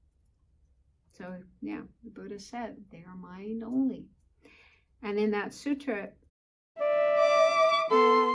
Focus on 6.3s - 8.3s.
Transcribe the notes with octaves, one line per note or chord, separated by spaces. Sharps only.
D5 E5
D6
B3 A4 C6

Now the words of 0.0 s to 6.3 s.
So, yeah, the Buddha said they are mind only. And in that sutra,